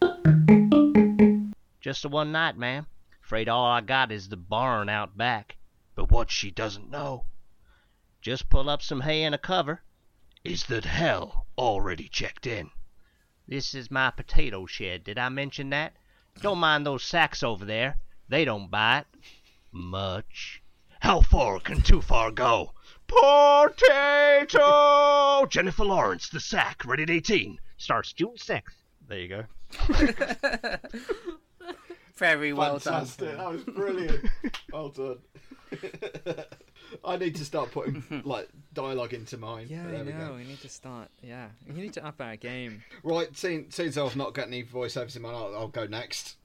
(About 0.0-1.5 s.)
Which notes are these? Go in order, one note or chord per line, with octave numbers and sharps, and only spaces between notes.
F4
D#3
G#3
D4
G#3
G#3